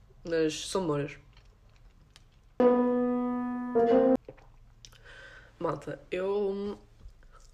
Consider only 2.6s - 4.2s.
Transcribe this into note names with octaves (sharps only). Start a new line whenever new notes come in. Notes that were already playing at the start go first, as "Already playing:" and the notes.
Already playing: B3
A#3
C4